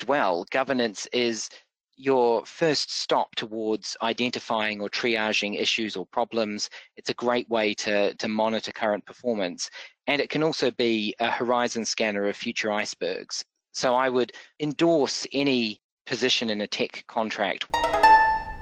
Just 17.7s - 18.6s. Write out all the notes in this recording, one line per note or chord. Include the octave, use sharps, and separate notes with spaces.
A#5
E5
G#4
A5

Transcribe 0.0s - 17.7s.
well, governance is your first stop towards identifying or triaging issues or problems. It's a great way to, to monitor current performance. And it can also be a horizon scanner of future icebergs. So I would endorse any position in a tech contract